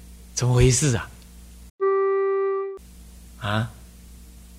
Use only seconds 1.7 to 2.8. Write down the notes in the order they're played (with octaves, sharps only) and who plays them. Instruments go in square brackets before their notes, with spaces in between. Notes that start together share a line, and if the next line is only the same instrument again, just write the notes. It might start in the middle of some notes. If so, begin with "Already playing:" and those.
[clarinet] G4